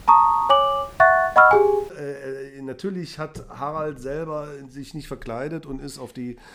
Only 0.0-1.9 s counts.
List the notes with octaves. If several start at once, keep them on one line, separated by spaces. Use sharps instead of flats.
A5 A#5 C#6 D#6
C#5 G#5 D6 F#7
E5 F#5 C#6 F#6 A6
D#5 F#5 B5 C#6 E6 F6
G4 G#4 G#5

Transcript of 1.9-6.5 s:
Äh, natürlich hat Harald selber sich nicht verkleidet und ist auf die